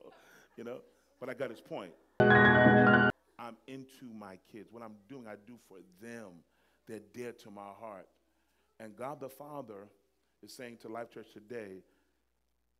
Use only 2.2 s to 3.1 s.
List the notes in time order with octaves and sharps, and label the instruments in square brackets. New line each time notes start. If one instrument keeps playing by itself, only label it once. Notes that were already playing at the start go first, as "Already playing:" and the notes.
Already playing: [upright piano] B2 G#3 F#6
G#6
A#6
G#6
F#6
B2 G#3
F6
F#6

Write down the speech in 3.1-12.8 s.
I'm into my kids. What I'm doing, I do for them. They're dear to my heart. And God the Father is saying to Life Church today,